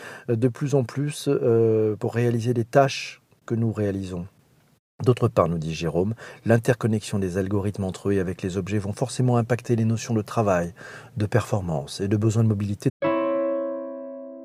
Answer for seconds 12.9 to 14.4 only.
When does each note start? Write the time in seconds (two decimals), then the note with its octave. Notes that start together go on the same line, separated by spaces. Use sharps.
13.02 C4 E4 C#5